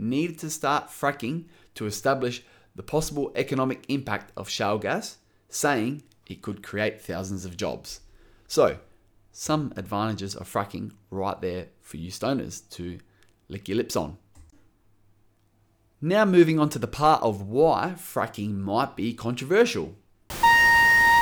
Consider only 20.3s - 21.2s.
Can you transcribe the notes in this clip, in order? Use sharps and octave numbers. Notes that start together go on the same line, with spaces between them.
A#5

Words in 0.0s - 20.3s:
needed to start fracking to establish the possible economic impact of shale gas, saying it could create thousands of jobs. So, some advantages of fracking right there for you stoners to lick your lips on. Now, moving on to the part of why fracking might be controversial.